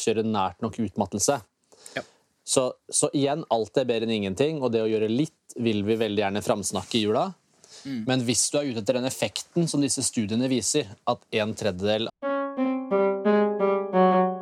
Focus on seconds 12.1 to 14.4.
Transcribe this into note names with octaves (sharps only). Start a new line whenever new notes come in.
C#4
C4
G3
G#3
G3
F#3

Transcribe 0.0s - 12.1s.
kjører nært nok utmattelse. Ja. Så, så igjen, alt er bedre enn ingenting, og det å gjøre litt vil vi veldig gjerne framsnakke i jula. Men hvis du er ute etter den effekten som disse studiene viser, at en tredjedel